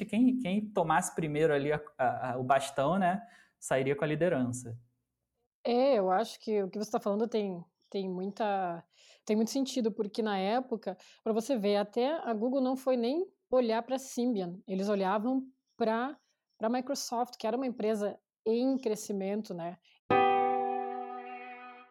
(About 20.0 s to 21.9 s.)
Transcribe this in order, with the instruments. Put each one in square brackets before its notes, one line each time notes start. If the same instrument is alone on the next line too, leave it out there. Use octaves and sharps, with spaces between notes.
[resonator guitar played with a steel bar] B3 [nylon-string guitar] G4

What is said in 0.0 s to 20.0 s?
Quem, quem tomasse primeiro ali a, a, a, o bastão né, sairia com a liderança. É, eu acho que o que você está falando tem, tem, muita, tem muito sentido, porque na época, para você ver, até a Google não foi nem olhar para Symbian, eles olhavam para a Microsoft, que era uma empresa em crescimento, né?